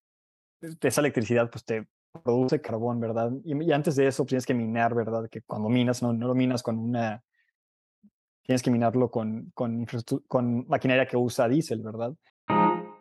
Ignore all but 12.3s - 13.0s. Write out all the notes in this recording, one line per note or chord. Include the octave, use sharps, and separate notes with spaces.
F3 G#3 D#4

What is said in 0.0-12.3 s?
Esa electricidad pues te produce carbón, ¿verdad? Y, antes de eso pues, tienes que minar, ¿verdad? Que cuando minas no, no lo minas con una... Tienes que minarlo con, con, con maquinaria que usa diésel, ¿verdad?